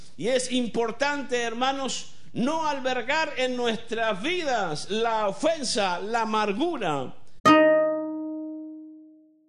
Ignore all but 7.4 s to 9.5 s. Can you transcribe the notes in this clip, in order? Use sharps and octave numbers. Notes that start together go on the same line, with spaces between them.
D#4 D#5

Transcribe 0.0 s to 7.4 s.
Y es importante, hermanos, no albergar en nuestras vidas la ofensa, la amargura,